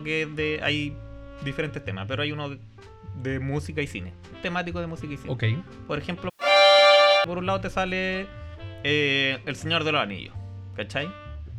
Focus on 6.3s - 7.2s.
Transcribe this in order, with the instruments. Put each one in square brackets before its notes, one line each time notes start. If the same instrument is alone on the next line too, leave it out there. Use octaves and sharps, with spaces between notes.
[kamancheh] D5 [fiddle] F5 G5